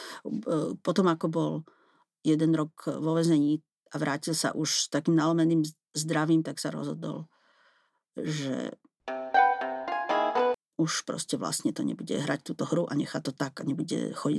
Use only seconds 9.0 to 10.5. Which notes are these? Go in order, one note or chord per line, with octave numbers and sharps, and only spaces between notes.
C3
B4 F#5 G5
C3
F4 G#5
D#3 A#3 E4 G#4
B3 A4 B4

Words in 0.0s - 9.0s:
e, potom ako bol jeden rok vo vezení a vrátil sa už s takým nalomeným zdravím, tak sa rozhodol, že